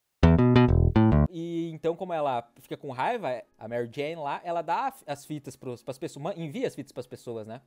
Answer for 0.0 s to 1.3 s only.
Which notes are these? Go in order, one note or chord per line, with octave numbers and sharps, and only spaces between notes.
E2
B2
B2
E1
A2
D2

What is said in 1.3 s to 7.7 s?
E então, como ela fica com raiva, a Mary Jane lá, ela dá as fitas pros, pras pessoas, envia as fitas pras pessoas, né?